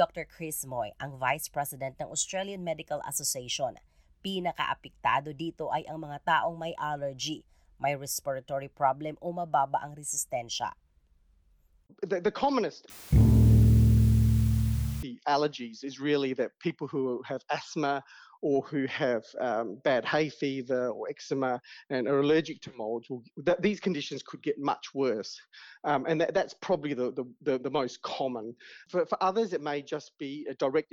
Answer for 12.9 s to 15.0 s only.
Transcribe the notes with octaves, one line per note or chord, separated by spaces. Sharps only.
C#2 A2